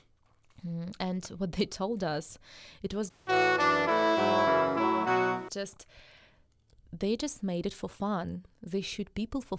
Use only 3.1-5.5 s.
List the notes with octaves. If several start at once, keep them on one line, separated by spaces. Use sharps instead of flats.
A2 E3 F#4
F#2 E3 D4
A2 E3 E4
G#2 F#3
F#2 C#3 E3
A2 F#3 E4
B2 F#3 F#4